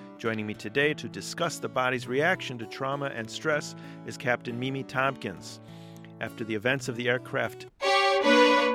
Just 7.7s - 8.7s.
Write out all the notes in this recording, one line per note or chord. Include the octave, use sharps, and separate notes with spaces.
G4 C#5
A#3 D4 B4 C#5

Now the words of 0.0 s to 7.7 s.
Joining me today to discuss the body's reaction to trauma and stress is Captain Mimi Tompkins. After the events of the aircraft